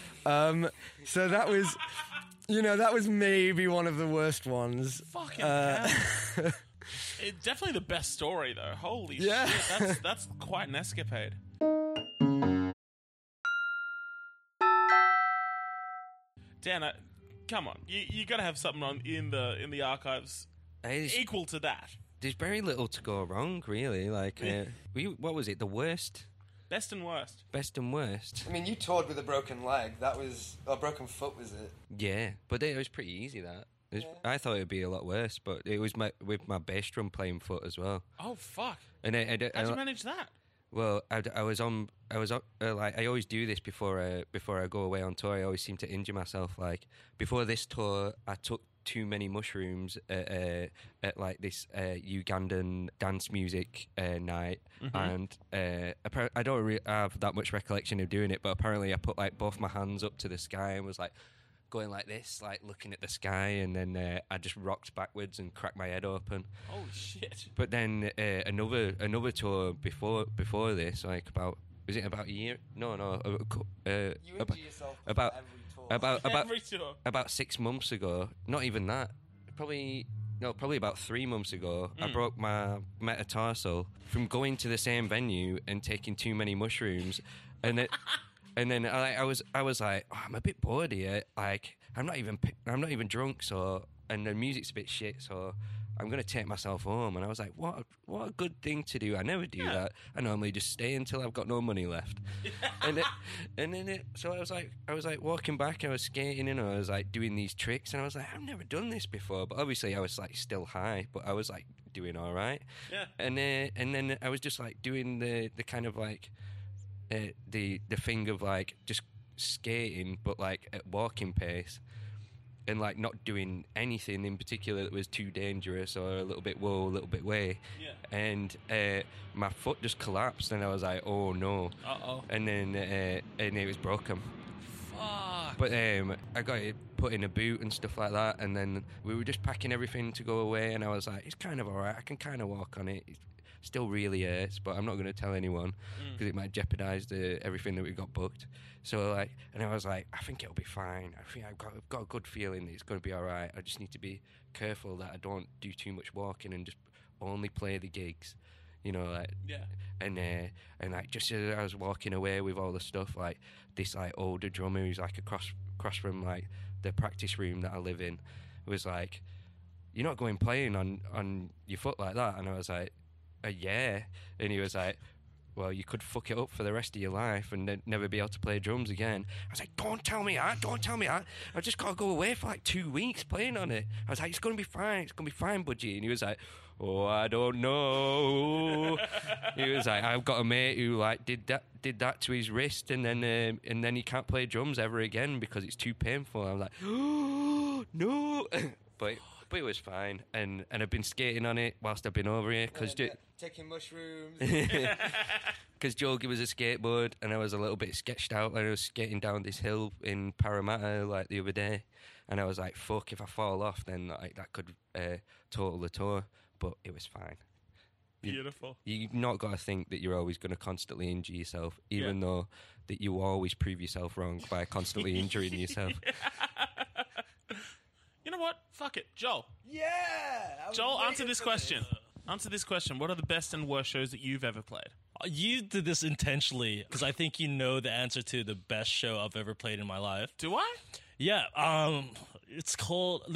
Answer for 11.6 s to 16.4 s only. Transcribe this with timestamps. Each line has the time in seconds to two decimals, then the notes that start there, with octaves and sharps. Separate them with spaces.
11.61 D#4
11.96 F7
12.20 C#3
12.42 F#2
13.45 F6
14.61 F#4 A5 E6 A6
14.89 F#5 E6 G6 B6